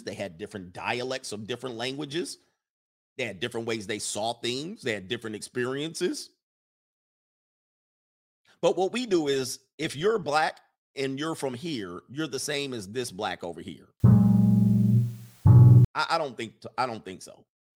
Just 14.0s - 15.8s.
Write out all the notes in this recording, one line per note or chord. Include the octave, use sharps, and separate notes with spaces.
A#2 F#3 G#3
G#2 B2 D3 F#3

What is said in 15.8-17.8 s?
I, I don't think I don't think so.